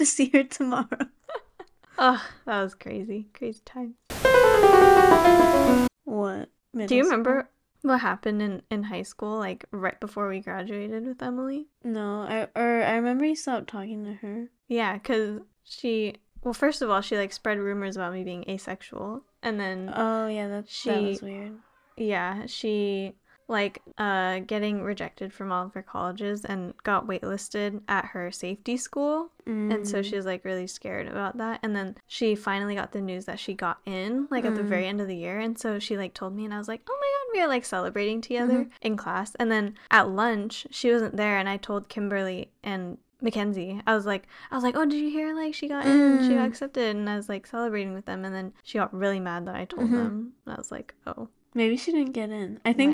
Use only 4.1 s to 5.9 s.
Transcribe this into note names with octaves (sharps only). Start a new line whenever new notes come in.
C5
B4
A4
G#4
G4
F#4
G4
F#4
E4
F4
E4
C#4
B3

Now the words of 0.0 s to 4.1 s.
to see her tomorrow oh, that was crazy. Crazy times.